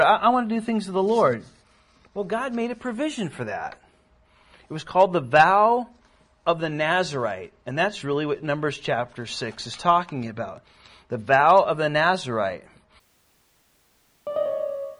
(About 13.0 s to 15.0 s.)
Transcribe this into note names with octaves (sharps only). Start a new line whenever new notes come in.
D5
D#5
C#5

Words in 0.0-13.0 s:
I, I want to do things to the Lord. Well, God made a provision for that. It was called the vow of the Nazarite. And that's really what Numbers chapter 6 is talking about. The vow of the Nazarite.